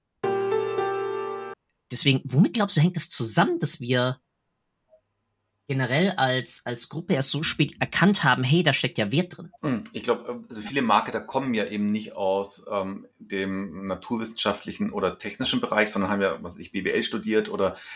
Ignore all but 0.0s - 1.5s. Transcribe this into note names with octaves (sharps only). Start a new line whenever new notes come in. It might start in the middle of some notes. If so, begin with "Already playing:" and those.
A#2 G3 G4
A4
G4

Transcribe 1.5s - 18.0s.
Deswegen, womit glaubst du, hängt das zusammen, dass wir generell als, als Gruppe erst so spät erkannt haben, hey, da steckt ja Wert drin? Hm, ich glaube, also viele Marketer kommen ja eben nicht aus ähm, dem naturwissenschaftlichen oder technischen Bereich, sondern haben ja, was ich, BWL studiert oder